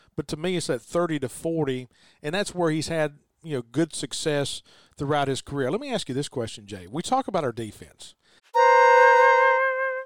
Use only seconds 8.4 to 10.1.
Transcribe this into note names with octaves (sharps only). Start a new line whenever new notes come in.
B4 C5 A#5